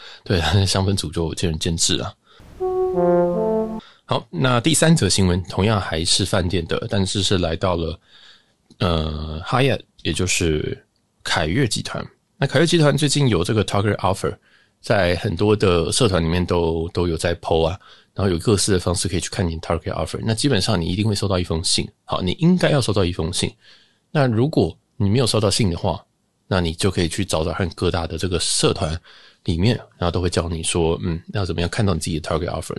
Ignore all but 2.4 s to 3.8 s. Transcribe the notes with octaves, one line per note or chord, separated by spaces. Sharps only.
F#4
F3
A3